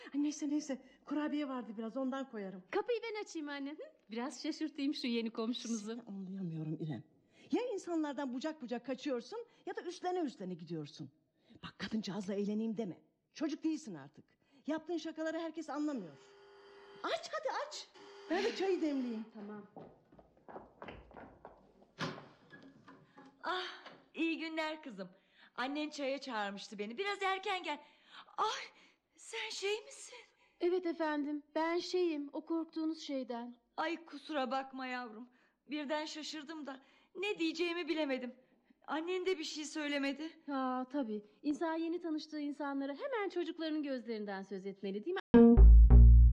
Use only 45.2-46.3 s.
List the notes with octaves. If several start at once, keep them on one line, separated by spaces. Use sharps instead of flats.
A#3
A1
A#1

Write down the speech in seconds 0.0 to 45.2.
Ay, neyse neyse kurabiye vardı biraz ondan koyarım. Kapıyı ben açayım anne. Hı? Biraz şaşırtayım şu yeni komşumuzu. Seni anlayamıyorum İrem. Ya insanlardan bucak bucak kaçıyorsun ya da üstlene üstlene gidiyorsun. Bak kadıncağızla eğleneyim deme. Çocuk değilsin artık. Yaptığın şakaları herkes anlamıyor. Aç hadi aç. Ben de çayı demleyeyim. Tamam. Ah iyi günler kızım. Annen çaya çağırmıştı beni. Biraz erken gel. Ay sen şey misin? Evet efendim. Ben şeyim. O korktuğunuz şeyden. Ay kusura bakma yavrum. Birden şaşırdım da ne diyeceğimi bilemedim. Annen de bir şey söylemedi. Ha tabii. İnsan yeni tanıştığı insanlara hemen çocuklarının gözlerinden söz etmeli değil mi?